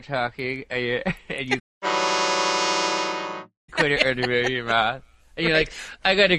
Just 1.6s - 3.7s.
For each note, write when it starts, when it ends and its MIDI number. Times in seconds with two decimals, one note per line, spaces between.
1.83 3.39 45
1.83 3.39 52
1.83 3.39 54
1.83 3.39 55
1.83 3.39 63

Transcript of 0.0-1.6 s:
talking and you, and you